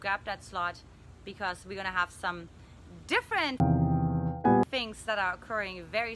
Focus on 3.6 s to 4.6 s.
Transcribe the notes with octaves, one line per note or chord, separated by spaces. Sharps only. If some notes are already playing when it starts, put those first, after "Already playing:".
Already playing: E2 C3 D#3 F5 G5
A#2 G3 B3 F#5 G#5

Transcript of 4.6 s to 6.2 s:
things that are occurring very